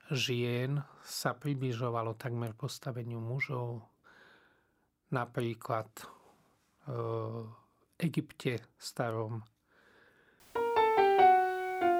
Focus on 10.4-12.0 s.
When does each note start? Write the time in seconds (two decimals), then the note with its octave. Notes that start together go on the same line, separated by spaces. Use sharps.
10.55 A#4 A#5
10.76 A4 A5
10.97 G4 G5
11.18 F#4 F#5
11.81 F4 F5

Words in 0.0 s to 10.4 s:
žien sa približovalo takmer postaveniu mužov. Napríklad v Egypte starom,